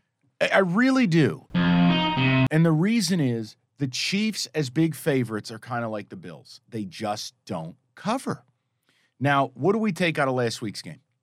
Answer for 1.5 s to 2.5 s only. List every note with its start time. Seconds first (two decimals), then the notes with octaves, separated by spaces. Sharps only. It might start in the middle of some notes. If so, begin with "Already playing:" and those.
1.55 F2
1.89 D#4
2.17 C3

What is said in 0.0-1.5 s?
I, I really do.